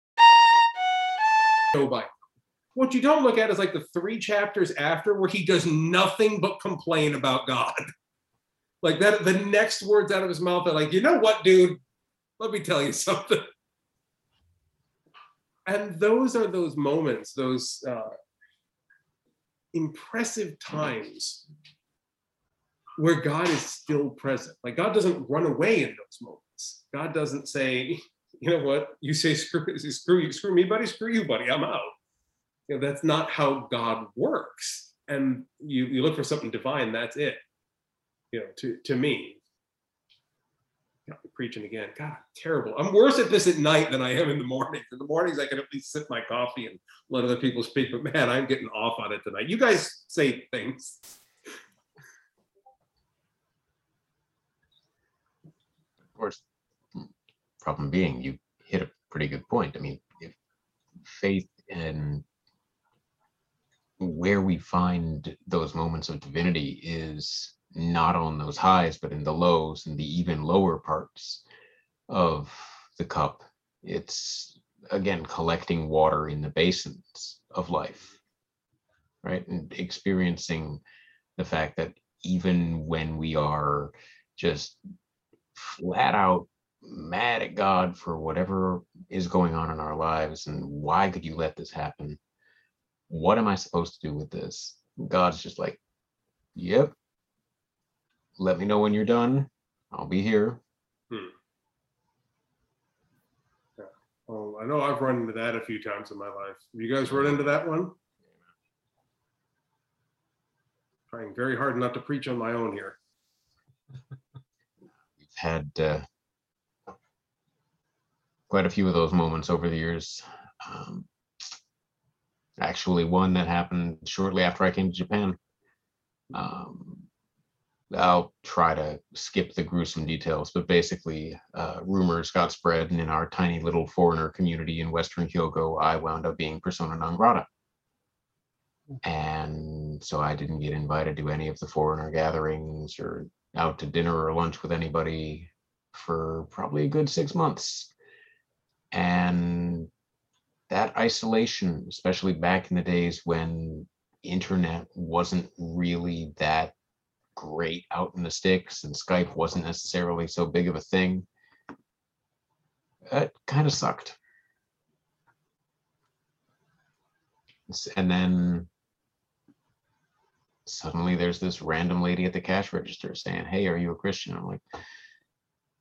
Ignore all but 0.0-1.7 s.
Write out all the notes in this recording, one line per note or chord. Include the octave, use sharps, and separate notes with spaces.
A#5
F#5
A5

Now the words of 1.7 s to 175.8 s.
know." What you don't look at is like the three chapters after, where he does nothing but complain about God. Like that, the next words out of his mouth are like, "You know what, dude? let me tell you something. And those are those moments, those uh, impressive times where God is still present. Like God doesn't run away in those moments. God doesn't say, you know what, you say screw, screw you, screw me, buddy, screw you, buddy, I'm out. You know, that's not how God works. And you, you look for something divine, that's it. You know, to, to me, preaching again. God, terrible. I'm worse at this at night than I am in the morning. In the mornings, I can at least sip my coffee and let other people speak. But man, I'm getting off on it tonight. You guys say things. Of course, problem being, you hit a pretty good point. I mean, if faith and where we find those moments of divinity is not on those highs, but in the lows and the even lower parts of the cup. It's again collecting water in the basins of life, right? And experiencing the fact that even when we are just flat out mad at God for whatever is going on in our lives and why could you let this happen? What am I supposed to do with this? God's just like, yep, let me know when you're done. I'll be here. Oh, I know I've run into that a few times in my life. You guys run into that one? Trying very hard not to preach on my own here. We've had uh, quite a few of those moments over the years. Um, actually, one that happened shortly after I came to Japan. Um, I'll try to skip the gruesome details, but basically, uh, rumors got spread, and in our tiny little foreigner community in Western Hyogo, I wound up being persona non grata. And so I didn't get invited to any of the foreigner gatherings or out to dinner or lunch with anybody for probably a good six months. And that isolation, especially back in the days when internet wasn't really that great out in the sticks and Skype wasn't necessarily so big of a thing. It kind of sucked. And then suddenly there's this random lady at the cash register saying, Hey, are you a Christian? I'm like,